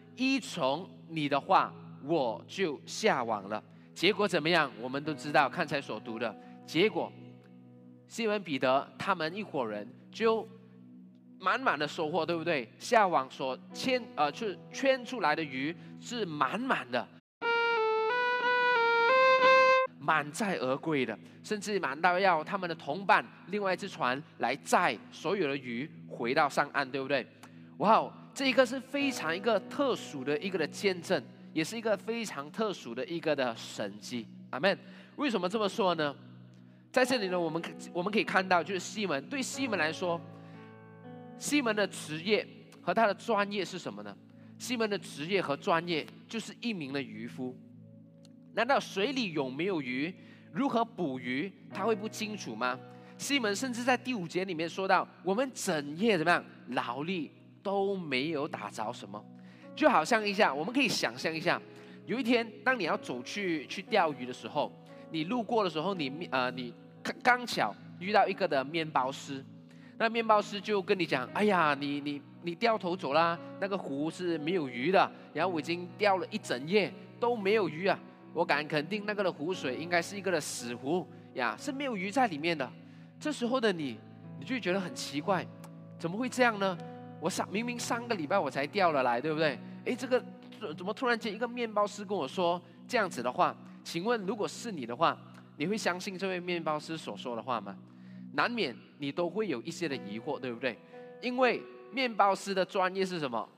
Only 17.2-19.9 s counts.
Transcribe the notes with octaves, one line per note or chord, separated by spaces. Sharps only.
A#4
A4
B4
B4
A#4
C5
C5